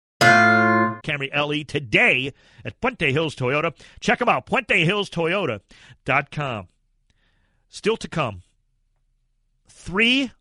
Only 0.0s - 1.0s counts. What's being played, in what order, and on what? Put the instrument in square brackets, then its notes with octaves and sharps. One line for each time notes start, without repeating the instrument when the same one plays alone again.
[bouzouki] A2 F4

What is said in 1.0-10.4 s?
Camry LE today at Puente Hills Toyota. Check them out, PuenteHillsToyota.com. Still to come, three